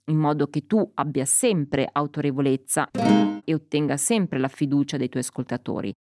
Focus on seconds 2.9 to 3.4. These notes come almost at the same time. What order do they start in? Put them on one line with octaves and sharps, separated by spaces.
C4 A#3 C3 D#4 G#3